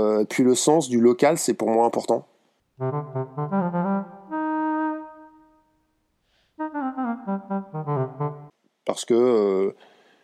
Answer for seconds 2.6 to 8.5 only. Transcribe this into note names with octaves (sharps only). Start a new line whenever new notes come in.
C3
D3
C3
D3
G3
F3
F3
G3
D#4
D#4
D4
C4
C4
A#3
G3
G3
D#3
D3
C3
D3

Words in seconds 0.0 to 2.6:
puis le sens du local, c'est pour moi important.